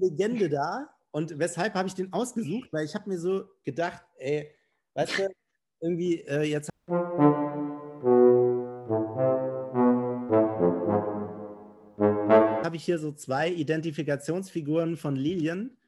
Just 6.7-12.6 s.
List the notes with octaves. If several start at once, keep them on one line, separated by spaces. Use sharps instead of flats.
F3
D3
B2
A2
C3
B2
A2
F2
G#2
G#2
A2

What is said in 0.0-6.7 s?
Legende da. Und weshalb habe ich den ausgesucht? Weil ich habe mir so gedacht, ey, weißt du, irgendwie, äh, jetzt